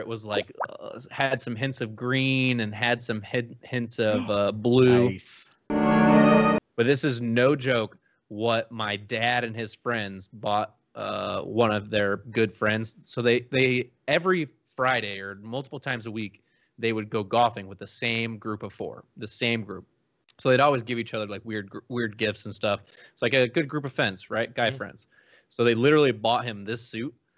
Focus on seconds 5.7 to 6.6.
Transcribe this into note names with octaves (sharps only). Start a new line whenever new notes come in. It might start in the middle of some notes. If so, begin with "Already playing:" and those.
Already playing: D#3 F#3 A3 D4
C#5
D#5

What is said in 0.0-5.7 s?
It was like uh, had some hints of green and had some hid- hints of uh, blue. Nice.